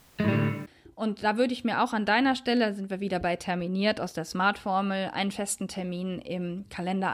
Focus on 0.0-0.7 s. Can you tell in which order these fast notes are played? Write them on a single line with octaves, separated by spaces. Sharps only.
G#3 A2 G3 D3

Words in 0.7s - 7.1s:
Und da würde ich mir auch an deiner Stelle, sind wir wieder bei terminiert aus der Smart-Formel, einen festen Termin im Kalender